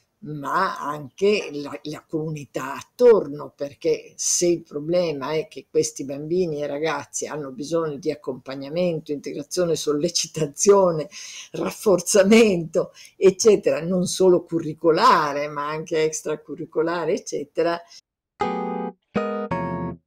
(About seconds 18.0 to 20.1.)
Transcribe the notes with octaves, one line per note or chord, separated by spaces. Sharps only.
F#3 A3 B3 G4 G#4
G#3 B3 A#4 D#5
E2 C3 F3 A3 C#5 A#5